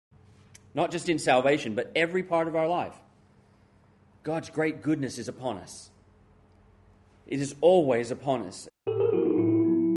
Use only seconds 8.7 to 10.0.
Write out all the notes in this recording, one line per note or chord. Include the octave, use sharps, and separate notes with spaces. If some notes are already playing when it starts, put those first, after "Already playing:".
A2 G4 A4
G#4 A#4
F#3 B3 E4 F#4
D#4 F4
A2 E4
F#3 B3